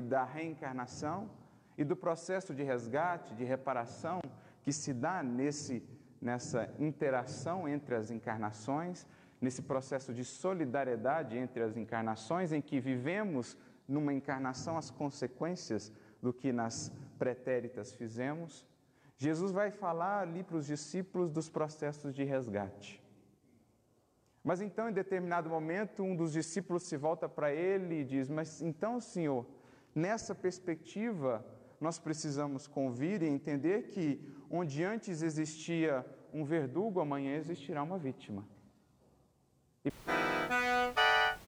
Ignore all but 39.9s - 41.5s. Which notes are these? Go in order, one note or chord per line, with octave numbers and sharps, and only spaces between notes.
D#3 F3 G3 B3 E4
B3
A4 D5 D#5 F#5 G5 B5